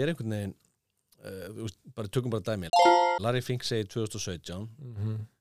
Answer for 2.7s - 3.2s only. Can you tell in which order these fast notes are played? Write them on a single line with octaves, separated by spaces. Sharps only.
F5 A5 C5 A#5 F4